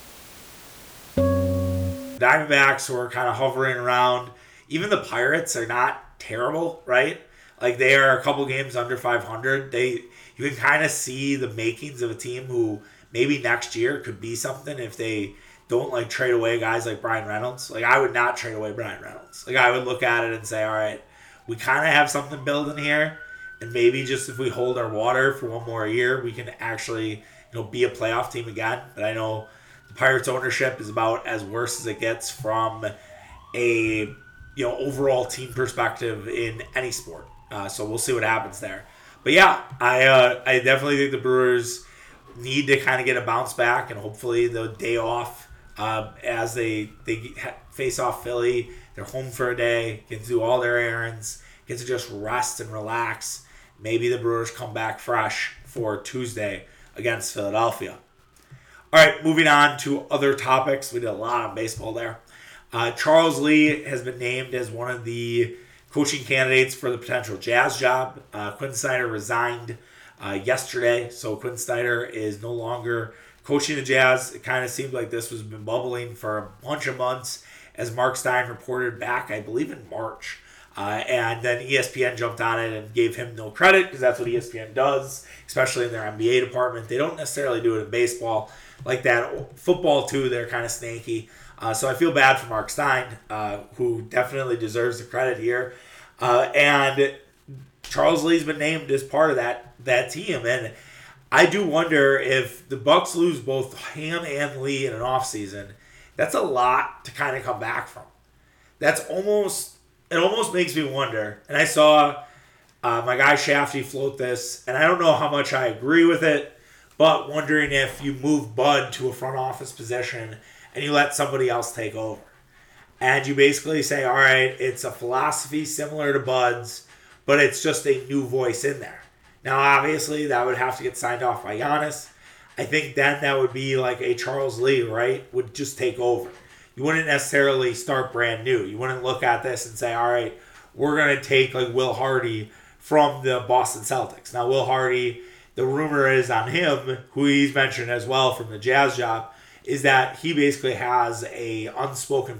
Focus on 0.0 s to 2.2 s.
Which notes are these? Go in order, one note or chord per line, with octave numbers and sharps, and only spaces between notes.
F#2 C4 C#5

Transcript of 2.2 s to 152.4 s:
Diamondbacks who are kind of hovering around. Even the Pirates are not terrible, right? Like they are a couple games under 500. They you can kind of see the makings of a team who maybe next year could be something if they don't like trade away guys like Bryan Reynolds. Like I would not trade away Bryan Reynolds. Like I would look at it and say, all right, we kind of have something building here, and maybe just if we hold our water for one more year, we can actually you know be a playoff team again. But I know the Pirates ownership is about as worse as it gets from a you know overall team perspective in any sport. Uh, so we'll see what happens there. But yeah, I uh, I definitely think the Brewers need to kind of get a bounce back, and hopefully the day off uh, as they they face off Philly, they're home for a day, can do all their errands, get to just rest and relax. Maybe the Brewers come back fresh for Tuesday against Philadelphia. All right, moving on to other topics. We did a lot on baseball there. Uh, Charles Lee has been named as one of the coaching candidates for the potential Jazz job. Uh, Quin Snyder resigned uh, yesterday, so Quin Snyder is no longer coaching the Jazz. It kind of seemed like this was been bubbling for a bunch of months, as Marc Stein reported back, I believe, in March. Uh, and then ESPN jumped on it and gave him no credit because that's what ESPN does, especially in their NBA department. They don't necessarily do it in baseball like that. Football, too, they're kind of snaky. Uh, so I feel bad for Marc Stein, uh, who definitely deserves the credit here. Uh, and Charles Lee's been named as part of that that team, and I do wonder if the Bucks lose both Ham and Lee in an offseason, that's a lot to kind of come back from. That's almost it almost makes me wonder. And I saw uh, my guy Shafty float this, and I don't know how much I agree with it, but wondering if you move Bud to a front office position and you let somebody else take over. And you basically say, all right, it's a philosophy similar to Bud's, but it's just a new voice in there. Now, obviously, that would have to get signed off by Giannis. I think then that would be like a Charles Lee, right? Would just take over. You wouldn't necessarily start brand new. You wouldn't look at this and say, all right, we're going to take like Will Hardy from the Boston Celtics. Now, Will Hardy, the rumor is on him, who he's mentioned as well from the Jazz job, is that he basically has a unspoken